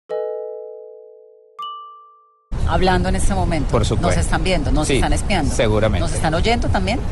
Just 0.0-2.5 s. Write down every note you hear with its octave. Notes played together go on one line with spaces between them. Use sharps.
A4 B4 D#5 G#5
D6 F#7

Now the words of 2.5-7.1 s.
hablando en este momento. Por supuesto. Nos están viendo, nos Sí, están espiando. seguramente. Nos están oyendo también.